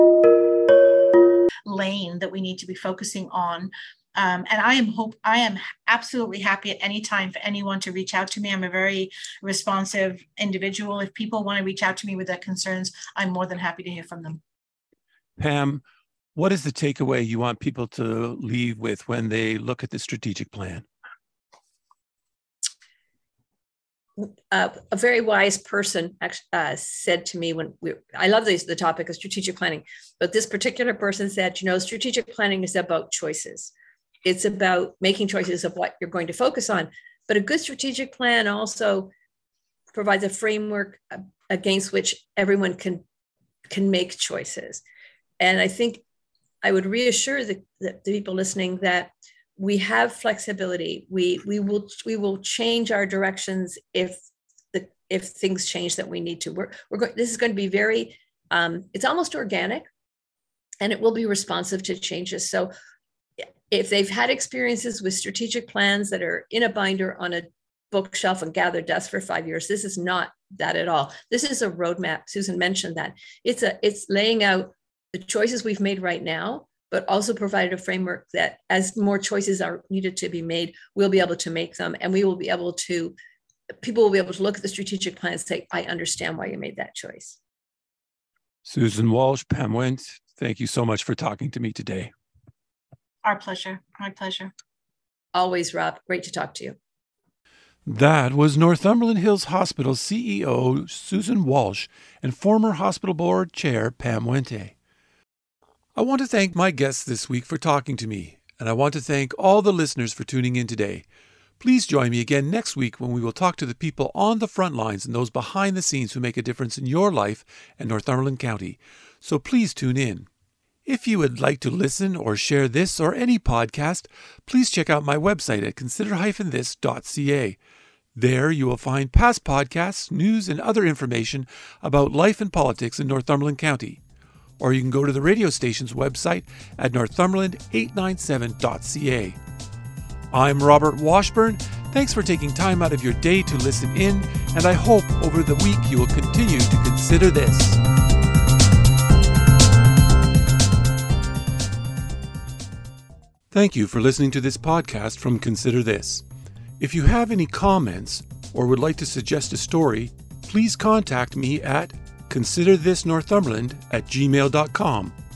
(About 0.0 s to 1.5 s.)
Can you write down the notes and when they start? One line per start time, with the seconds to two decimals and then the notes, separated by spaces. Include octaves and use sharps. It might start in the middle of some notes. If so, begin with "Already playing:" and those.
Already playing: F4 D#5
0.24 A#4
0.69 C#5
1.14 F4